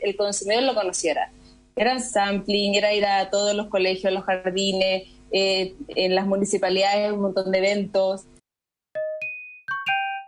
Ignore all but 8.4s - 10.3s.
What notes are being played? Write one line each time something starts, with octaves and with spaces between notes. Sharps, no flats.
D#5
D#7
C#6 G6
G5 G6 D7 D#7 F7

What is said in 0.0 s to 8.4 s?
el consumidor lo conociera. Era sampling, era ir a todos los colegios, los jardines, eh, en las municipalidades, un montón de eventos,